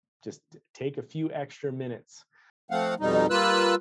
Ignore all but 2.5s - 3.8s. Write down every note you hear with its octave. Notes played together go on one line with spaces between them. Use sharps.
F3 A3 C4 F5 F#5
F2 B2 G3 D#4
G3 A#3 F4 B4 E6 F#6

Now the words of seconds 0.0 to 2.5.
just take a few extra minutes